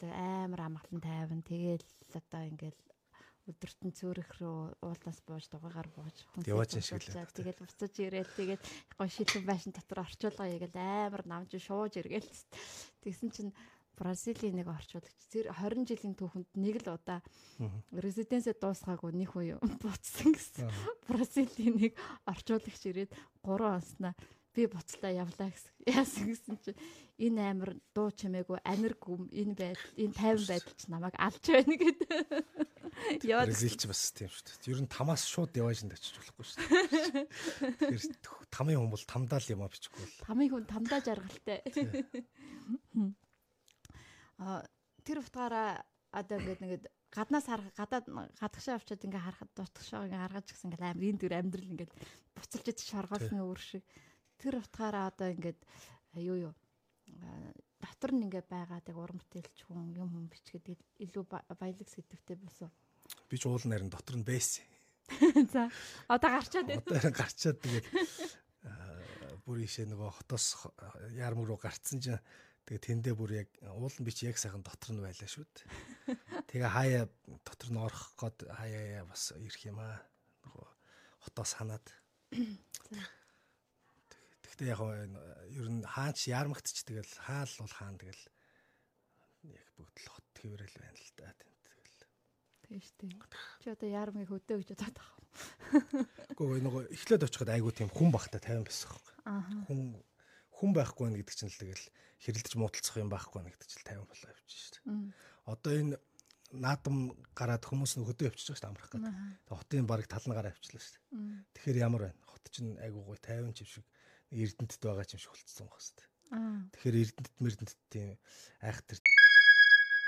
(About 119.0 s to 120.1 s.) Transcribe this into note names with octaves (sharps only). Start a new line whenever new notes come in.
C#7
G#6
G#6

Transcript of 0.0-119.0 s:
амар амгалан тайван. Тэгээл одоо ингээд өдөртөн цөөрөх рүү уулнаас бууж дугаагаар бууж яваач ашиглаад тэгэл буцаж ирээл тэгээд гоо шилэн байшин дотор орчуулга ягээл амар намж шууж иргээл тэгсэн чинь Бразилийн нэг орчуулагч тэр 20 жилийн түүхэнд нэг л удаа резиденсээ дуусгаагүй нэг үе буцсан гэсэн. Бразилийн нэг орчуулагч ирээд 3 онснаа би буцлаа явлаа гэсэн. Яасан гэсэн чинь энэ амир дуу чимээгүй анир гүм энэ байдал энэ 50 байдал ч намайг алж байна гэдэг. Яваад Бразилч бас тийм шүү дээ. Ер нь тамаас шууд явааж энэ очиж болохгүй шүү дээ. Тэгэхээр тамийн хүн бол тамдаал юм а бичихгүй л. Тамийн хүн тамдаа жаргалтай. А тэр утгаараа одоо ингээд нэгэд гаднаас харах гадаад гадагшаа авчиад ингээ харахад дутгшаа ингээ харгаж гисэн ингээ амар энэ төр амьдрал ингээ буцалж идэж шаргалсны өөр шиг тэр утгаараа одоо ингээд юу юу дотор нь ингээ байгаад яг уран бүтээлч хүн юм хүн бичгээд илүү баялаг сэтгэвтэй болсон Би ч уул нарийн дотор нь байсан. За одоо гарчаад байна. Одоо гарчаад тэгээд бүр ийшээ нөгөө хотоос яармаг руу гарцсан чинь тэгээ тэндээ бүр яг уул нь би чи яг сайхан дотор нь байлаа шүү дээ. Тэгээ хаяа дотор нь орох гээд хаяа бас ирэх юм аа. Нөгөө хотоос ханаад. Тэгтээ яг ер нь хаач яармагтч тэгэл хаал бол хаан тэгэл яг бүгд л хот хэврэл байна л да. Тийм шүү дээ. Чи одоо яармыг хөдөө гэж бодоод байгаа. Гэхдээ нөгөө эхлээд очиход айгуу тийм хүн бахта 50 байсан хэрэг. Хүн хүн байхгүй нэ гэдэг чинь л тэгэл хэрэлдэж муудалцах юм байхгүй нэ гэдэг чинь 50 болоо явчих шүү дээ. Одоо энэ наадам гараад хүмүүс нь хөдөө явчихж байгаа шүү дээ амрах гэдэг. Хотын бараг талн гараа явчихлаа шүү дээ. Тэгэхээр ямар байна? Хот чинь айгуу гой 50 ч юм шиг эрдэнэтэд байгаа ч юм шиг болцсон байх шүү дээ. Тэгэхээр эрдэнэт мэрдэнэт тийм айхтар